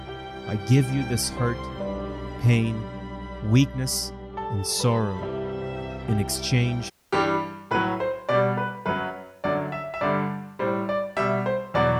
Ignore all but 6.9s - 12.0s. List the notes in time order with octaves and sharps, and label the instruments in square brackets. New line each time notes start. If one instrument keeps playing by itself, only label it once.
[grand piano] G2 E3 G3 G4
A2 F#3 B4
C5
B2 G3 D5
B4
F#2 F#3 B4
F#2 D3 F#3 D5
E5
E5
G2 D3 G3 D5
A2 G3 C5
D5
B2 G3 E5
C5
E2 B2 F#3 D5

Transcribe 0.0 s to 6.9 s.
I give you this hurt, pain, weakness, and sorrow in exchange